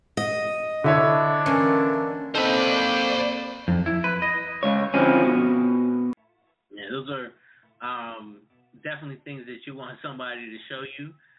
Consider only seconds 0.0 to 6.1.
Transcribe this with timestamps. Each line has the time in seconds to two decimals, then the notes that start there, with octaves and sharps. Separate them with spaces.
0.17 D#5
0.84 D3 D4 E4 C#5
1.46 E3 A#3 C#4
2.35 A#3 C4 D#4 A4 C5 B5
2.57 D5
3.68 F2
3.86 E4
4.04 B4
4.22 D#5
4.63 C#2 C#5
4.94 D3 F3 C4 C#4
5.24 B2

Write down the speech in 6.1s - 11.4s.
Yeah, those are um, definitely things that you want somebody to show you.